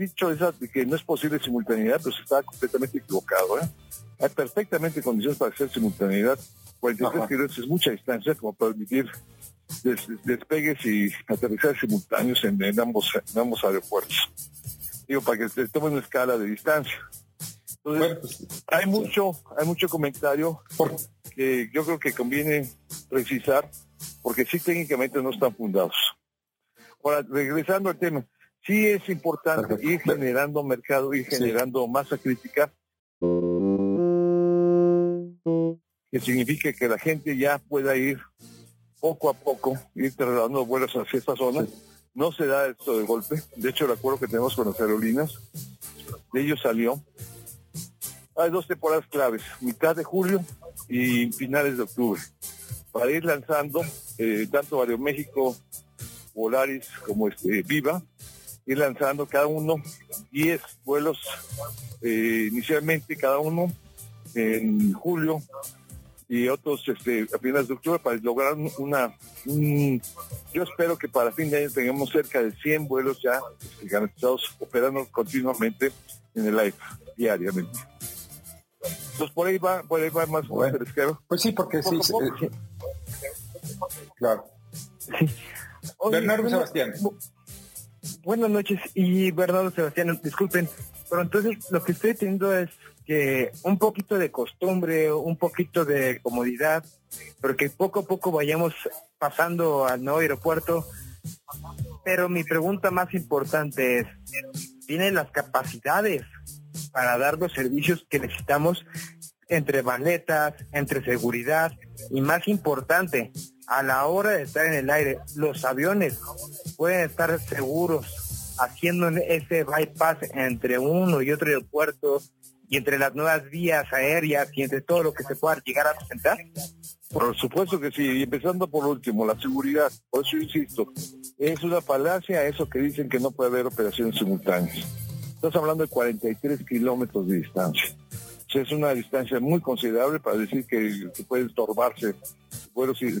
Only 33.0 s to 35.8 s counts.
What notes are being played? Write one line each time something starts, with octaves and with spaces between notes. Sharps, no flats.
F2
F2
G2
G2
F3
E3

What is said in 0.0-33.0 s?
dicho esa, que no es posible simultaneidad, pues está completamente equivocado. ¿eh? Hay perfectamente condiciones para hacer simultaneidad. 43 kilómetros es mucha distancia como para permitir despegues y aterrizar simultáneos en, ambos, en ambos aeropuertos. Digo, para que se tome una escala de distancia. Entonces, pues, hay mucho, hay mucho comentario que yo creo que conviene precisar, porque sí técnicamente no están fundados. Ahora, regresando al tema, sí es importante ir generando mercado, ir generando masa crítica,